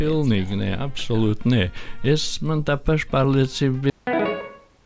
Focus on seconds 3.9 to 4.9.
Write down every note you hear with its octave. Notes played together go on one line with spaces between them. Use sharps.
B3
E4
G#3
C#5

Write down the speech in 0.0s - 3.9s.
pilnīgi nē, absolūti nē. Es, man tā pašpārliecība